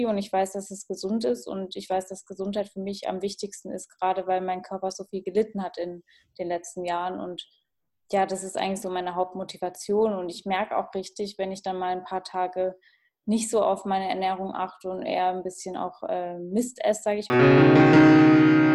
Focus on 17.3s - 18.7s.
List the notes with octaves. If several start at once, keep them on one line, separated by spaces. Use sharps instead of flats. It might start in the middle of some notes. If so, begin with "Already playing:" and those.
Already playing: B2
C#3
D#3
D#3
D#3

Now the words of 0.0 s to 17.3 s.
und ich weiß, dass es gesund ist und ich weiß, dass Gesundheit für mich am wichtigsten ist, gerade weil mein Körper so viel gelitten hat in den letzten Jahren und ja, das ist eigentlich so meine Hauptmotivation und ich merke auch richtig, wenn ich dann mal ein paar Tage nicht so auf meine Ernährung achte und eher ein bisschen auch äh, Mist esse, sage ich